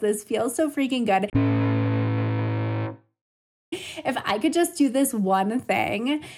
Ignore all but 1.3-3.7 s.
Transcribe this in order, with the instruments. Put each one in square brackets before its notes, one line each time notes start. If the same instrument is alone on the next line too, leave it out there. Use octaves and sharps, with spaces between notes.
[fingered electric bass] A2 C#4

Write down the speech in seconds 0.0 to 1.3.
This feels so freaking good.